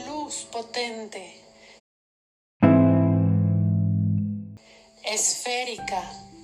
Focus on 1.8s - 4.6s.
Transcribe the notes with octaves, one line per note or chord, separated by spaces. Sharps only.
G#2 E3 C4 E4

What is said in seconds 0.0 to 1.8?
potente,